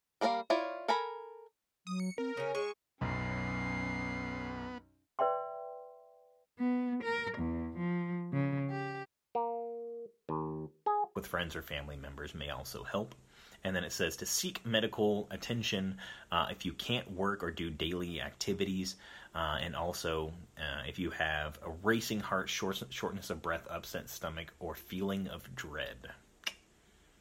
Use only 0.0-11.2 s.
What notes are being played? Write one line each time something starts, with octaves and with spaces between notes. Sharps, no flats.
G3 A#3 A#4 D5 F5
E4 F4 C#5 D5
A4 A#4 G#5 A#5 B5
F#3 D#6
C#7
C4 A#4
C#3 C#4 C#5
G#3 C#6
B1 F#2 B3 C#4 C7
B4 D5 E5 G5 C6
B3
A#4
E2
F3
C#3
G4
A#3
D#2
G#4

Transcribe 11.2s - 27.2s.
with friends or family members may also help. And then it says to seek medical attention uh, if you can't work or do daily activities. Uh, and also uh, if you have a racing heart, short, shortness of breath, upset stomach, or feeling of dread.